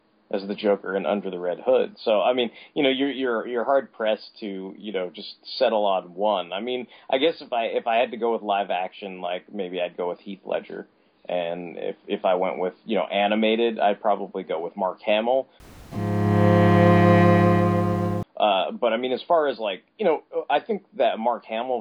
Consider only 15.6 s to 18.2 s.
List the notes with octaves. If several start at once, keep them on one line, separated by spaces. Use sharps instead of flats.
G#2 F3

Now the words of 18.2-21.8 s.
Uh but I mean as far as like, you know, I think that Mark Hamill